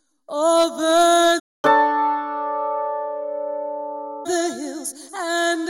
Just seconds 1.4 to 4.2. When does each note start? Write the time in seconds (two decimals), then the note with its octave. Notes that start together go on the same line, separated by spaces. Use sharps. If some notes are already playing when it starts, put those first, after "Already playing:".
1.64 D4 A4 C#5 A5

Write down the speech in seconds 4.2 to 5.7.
the hills and